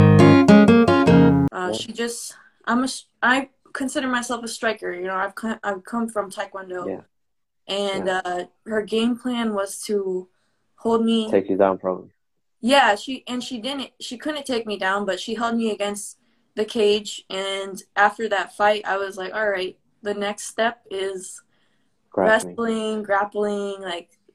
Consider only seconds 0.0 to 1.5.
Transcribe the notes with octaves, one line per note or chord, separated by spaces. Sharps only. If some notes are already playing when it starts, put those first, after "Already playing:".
Already playing: G#2 D#3
C#4 F4
G#3 C#4
A#3
C#4 F4
F2 C#3 A#3 D#4